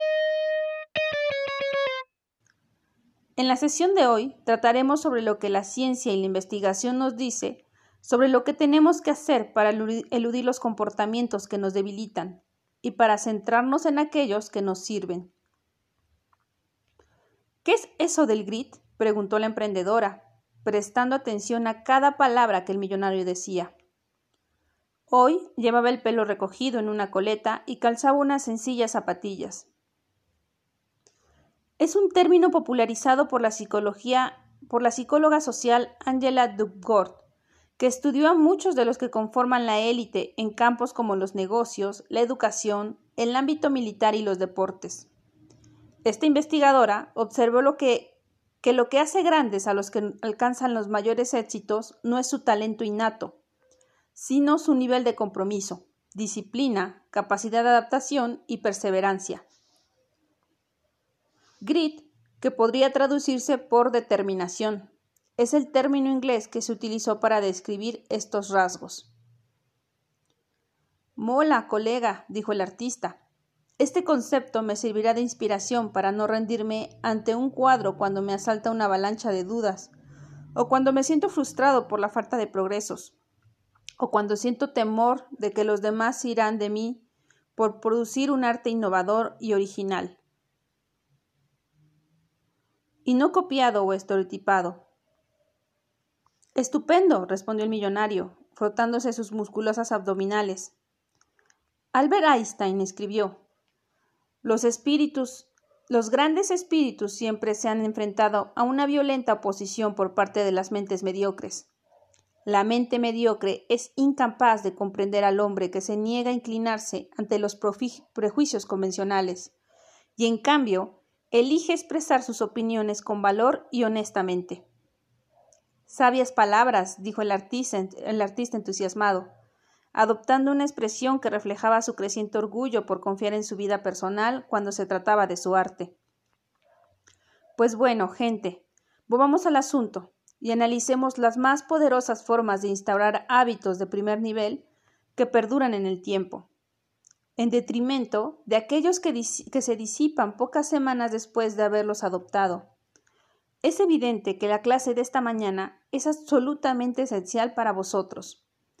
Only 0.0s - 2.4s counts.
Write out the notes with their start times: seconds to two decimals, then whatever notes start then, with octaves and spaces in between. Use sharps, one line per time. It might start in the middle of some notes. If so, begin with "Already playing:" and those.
Already playing: D#5
0.97 D#5
1.13 D5
1.31 C#5
1.48 C#5
1.61 C#5
1.73 C#5
1.86 C5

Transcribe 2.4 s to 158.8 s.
En la sesión de hoy trataremos sobre lo que la ciencia y la investigación nos dice sobre lo que tenemos que hacer para eludir los comportamientos que nos debilitan y para centrarnos en aquellos que nos sirven. ¿Qué es eso del grit? preguntó la emprendedora, prestando atención a cada palabra que el millonario decía. Hoy llevaba el pelo recogido en una coleta y calzaba unas sencillas zapatillas. Es un término popularizado por la psicología, por la psicóloga social Angela Duckworth, que estudió a muchos de los que conforman la élite en campos como los negocios, la educación, el ámbito militar y los deportes. Esta investigadora observó lo que, que lo que hace grandes a los que alcanzan los mayores éxitos no es su talento innato, sino su nivel de compromiso, disciplina, capacidad de adaptación y perseverancia. Grit, que podría traducirse por determinación, es el término inglés que se utilizó para describir estos rasgos. Mola, colega, dijo el artista. Este concepto me servirá de inspiración para no rendirme ante un cuadro cuando me asalta una avalancha de dudas, o cuando me siento frustrado por la falta de progresos o cuando siento temor de que los demás irán de mí por producir un arte innovador y original. Y no copiado o estereotipado. Estupendo, respondió el millonario, frotándose sus musculosas abdominales. Albert Einstein escribió Los espíritus, los grandes espíritus siempre se han enfrentado a una violenta oposición por parte de las mentes mediocres. La mente mediocre es incapaz de comprender al hombre que se niega a inclinarse ante los prejuicios convencionales, y en cambio elige expresar sus opiniones con valor y honestamente. Sabias palabras, dijo el artista, entusiasmado, adoptando una expresión que reflejaba su creciente orgullo por confiar en su vida personal cuando se trataba de su arte. Pues bueno, gente, volvamos al asunto y analicemos las más poderosas formas de instaurar hábitos de primer nivel que perduran en el tiempo, en detrimento de aquellos que, se disipan pocas semanas después de haberlos adoptado. Es evidente que la clase de esta mañana es absolutamente esencial para vosotros,